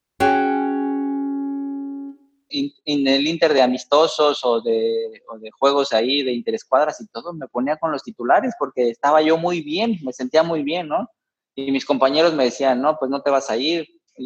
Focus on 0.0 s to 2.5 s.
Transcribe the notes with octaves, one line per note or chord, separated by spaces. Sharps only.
C#4 F#4 G#4 G5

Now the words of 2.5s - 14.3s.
en el Inter de amistosos o de, o de juegos ahí de interescuadras y todo, me ponía con los titulares porque estaba yo muy bien, me sentía muy bien, ¿no? Y mis compañeros me decían, no, pues no te vas a ir. Y